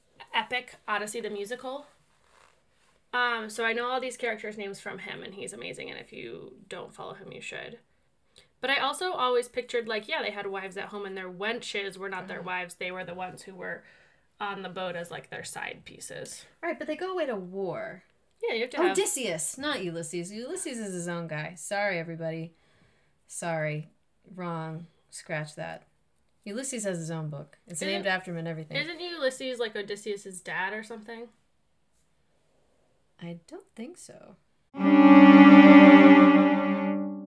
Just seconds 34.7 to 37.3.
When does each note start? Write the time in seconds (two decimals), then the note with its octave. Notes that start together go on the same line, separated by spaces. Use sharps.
34.81 G3 C#4 D4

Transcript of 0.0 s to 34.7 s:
Epic Odyssey the musical. Um, so I know all these characters' names from him, and he's amazing. And if you don't follow him, you should. But I also always pictured like, yeah, they had wives at home, and their wenches were not their wives; they were the ones who were on the boat as like their side pieces. right, but they go away to war. Yeah, you have to have. Odysseus, not Ulysses. Ulysses is his own guy. Sorry, everybody. Sorry, wrong. Scratch that. Ulysses has his own book. It's Isn't- named after him and everything. Isn't Ulysses like Odysseus's dad or something? I don't think so.